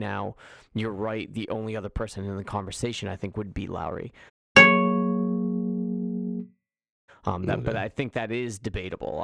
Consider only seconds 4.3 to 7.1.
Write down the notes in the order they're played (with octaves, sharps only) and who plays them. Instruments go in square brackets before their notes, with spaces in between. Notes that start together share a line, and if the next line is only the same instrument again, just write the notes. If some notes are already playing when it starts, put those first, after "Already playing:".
[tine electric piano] F#3 A#3 G#4 [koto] C#5